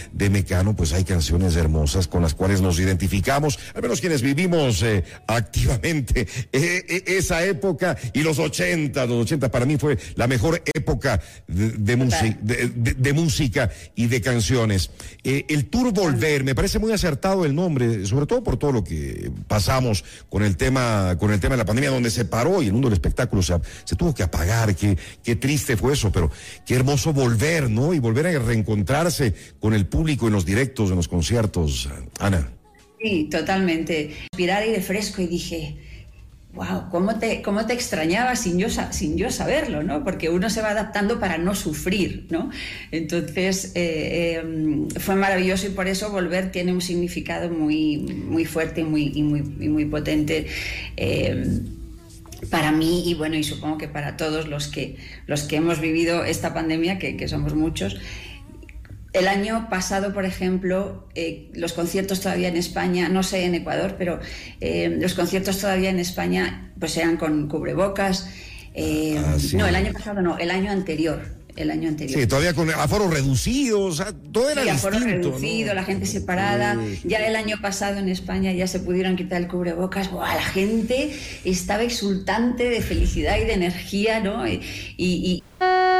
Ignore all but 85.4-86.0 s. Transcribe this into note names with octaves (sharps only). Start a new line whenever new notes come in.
F#4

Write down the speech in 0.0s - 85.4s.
de Mecano, pues hay canciones hermosas con las cuales nos identificamos, al menos quienes vivimos eh, activamente eh, eh, esa época y los 80, los 80 para mí fue la mejor época de, de, de, de música y de canciones. el Tour Volver, me parece muy acertado el nombre, sobre todo por todo lo que pasamos con el tema, con el tema de la pandemia, donde se paró y el mundo del espectáculo se, se tuvo que apagar, qué, qué triste fue eso, pero qué hermoso volver, ¿no? Y volver a reencontrarse con el público en los directos, en los conciertos, Ana. Sí, totalmente. Inspirar aire fresco y dije, wow, ¿cómo te, cómo te extrañaba sin yo, sin yo saberlo, ¿no? Porque uno se va adaptando para no sufrir, ¿no? Entonces, eh, eh, fue maravilloso y por eso volver tiene un significado muy, muy fuerte y muy, muy, muy potente. Eh, para mí y bueno, y supongo que para todos los que, los que hemos vivido esta pandemia, que somos muchos, el año pasado, por ejemplo, eh, los conciertos todavía en España, no sé en Ecuador, pero eh, los conciertos todavía en España pues eran con cubrebocas. Eh, ah, sí. No, el año pasado no, el año anterior el año anterior. Sí, todavía con aforos reducidos, o sea, todo era sí, aforo distinto. reducido, ¿no? la gente separada. Sí, ya el año pasado en España ya se pudieron quitar el cubrebocas. ¡Buah! La gente estaba exultante de felicidad y de energía, ¿no? Y, y,